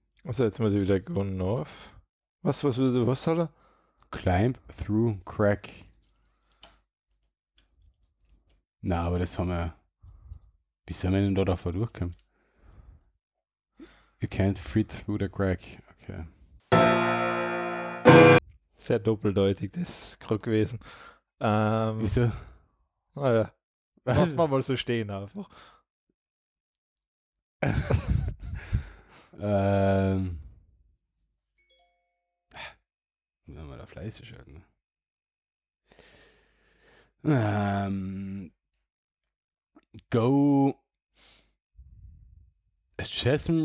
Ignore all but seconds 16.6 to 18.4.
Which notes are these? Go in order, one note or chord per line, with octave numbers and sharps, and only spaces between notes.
A#1 F3 E5
C#2 G#2 E3 B3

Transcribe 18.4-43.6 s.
Sehr doppeldeutig, das gerade gewesen. Ähm, Wieso? naja, lass mal mal so stehen einfach. ähm. Wenn wir da fleißig werden. Ähm. Go. A chasm